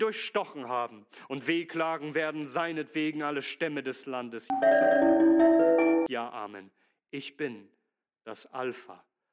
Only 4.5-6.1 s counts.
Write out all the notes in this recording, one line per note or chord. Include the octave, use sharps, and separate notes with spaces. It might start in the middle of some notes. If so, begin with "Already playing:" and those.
Already playing: C#4
C#5 E5
D5
C#4 C#5
D5
E4
E4
E4 E5
B4
E4 G#5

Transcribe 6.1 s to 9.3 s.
Ja, Amen. Ich bin das Alpha